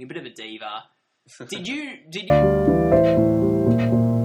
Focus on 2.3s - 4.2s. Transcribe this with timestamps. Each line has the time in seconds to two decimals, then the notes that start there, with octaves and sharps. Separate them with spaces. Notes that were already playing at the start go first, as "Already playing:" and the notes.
Already playing: D2 D5 F5
2.42 G3
2.67 E3
2.91 A2 C5 E5
3.17 A2
3.41 G3
3.66 A#2
3.92 A#2